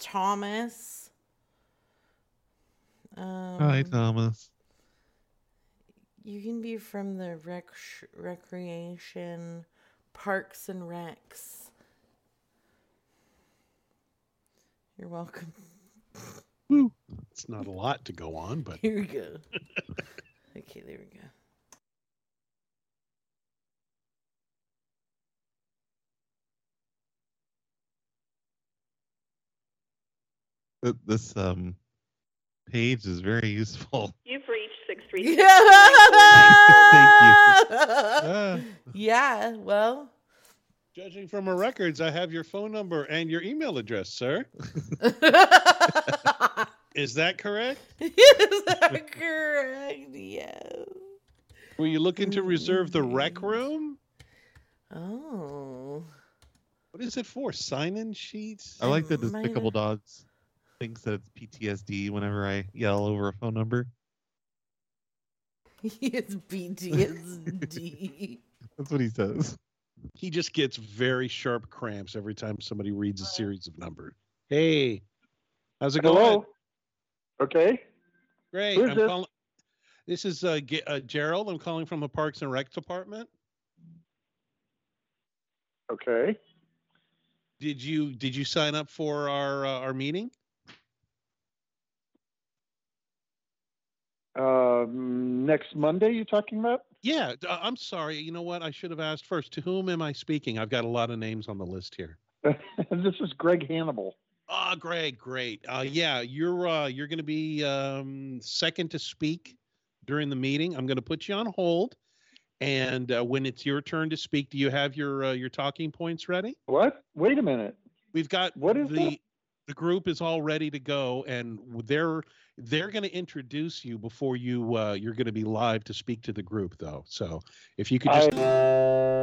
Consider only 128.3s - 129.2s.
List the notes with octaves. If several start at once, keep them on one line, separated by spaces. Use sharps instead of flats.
C4
C3
C4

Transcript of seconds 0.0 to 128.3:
Thomas. Um, Hi, Thomas. You can be from the rec- recreation parks and recs. You're welcome. Woo. It's not a lot to go on, but Here we go. okay, there we go. This um page is very useful. You've reached six three. Yeah. Thank you. yeah, well, judging from our records, I have your phone number and your email address, sir. Is that correct? is that correct? Yes. Were you looking to reserve the rec room? Oh. What is it for? Sign-in sheets? I like the Despicable Dogs thinks that it's PTSD whenever I yell over a phone number. It's PTSD. That's what he says. He just gets very sharp cramps every time somebody reads a series of numbers. Hey, how's it going? Okay. Great. Who's I'm this? calling. This is uh, Ge- uh, Gerald. I'm calling from the Parks and Rec department. Okay. Did you did you sign up for our uh, our meeting? Um, next Monday, you're talking about? Yeah. uh, I'm sorry. You know what? I should have asked first. To whom am I speaking? I've got a lot of names on the list here. this is Greg Hannibal. Ah, Greg, great. Uh, yeah, you're uh, you're going to be um, second to speak during the meeting. I'm going to put you on hold, and uh, when it's your turn to speak, do you have your uh, your talking points ready? What? Wait a minute. We've got What is the that? The group is all ready to go, and they're they're going to introduce you before you uh, you're going to be live to speak to the group, though. So if you could just